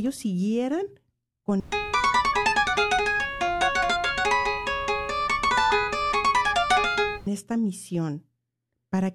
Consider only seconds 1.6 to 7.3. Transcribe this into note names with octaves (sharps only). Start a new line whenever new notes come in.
G#4
B4 D6
C#6
D5 B5
C#6
G#4 B5
A5
D5 G#5
F#5
G#4 F5
F#5
G#4
G#5
C#5
F4
C#5 F#5
F#5
F4
F5
C#5 F5
F#5
G#4
B5
G#4
C#5
G#4
D5
D5 C#6
C#6
B4
A5
G#4
D5
G#4 C#6
C#6
D5 B5
G#5
D5 F5
F#5
G#4
F5
G#4